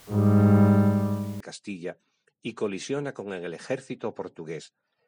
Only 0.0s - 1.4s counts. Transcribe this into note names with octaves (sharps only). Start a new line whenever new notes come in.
G#2 G3